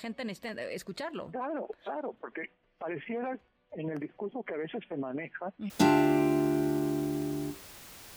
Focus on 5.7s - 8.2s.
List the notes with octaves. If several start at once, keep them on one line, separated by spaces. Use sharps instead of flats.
D2 D4 F4 G4 E5